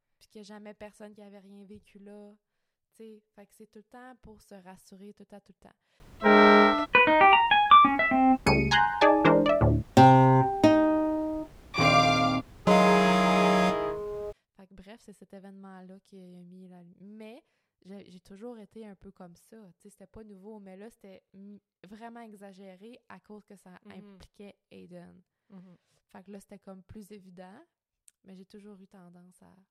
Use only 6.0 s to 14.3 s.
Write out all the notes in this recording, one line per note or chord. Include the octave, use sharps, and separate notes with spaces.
G#3 D4 A#4 C5 E5 G5
B4
D#4
G4
A#5
G#5
D6
C#4
E5
C4
C#2 G3 A3 G#4 C#7 D#7
G#5 A#5 C6 F#6 G6
D#4 G#4 D5 G#5 A5
E3 G#3 D4 A#4 C5
D5 E5
D2 A2
C3
D#4
D#1 C4 F5 D6
D#3 F#3 G#3 E4 G#4 F5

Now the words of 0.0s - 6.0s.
puis a jamais personne qui avait rien vécu là. Fait que c'est tout le temps pour se rassurer, tout le temps, tout le temps.